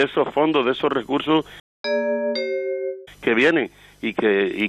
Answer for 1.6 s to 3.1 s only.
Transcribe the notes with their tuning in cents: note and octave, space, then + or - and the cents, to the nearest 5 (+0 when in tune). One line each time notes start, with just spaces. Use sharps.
A#3 +0 G#4 +0 D5 +0
G4 -40 C5 +35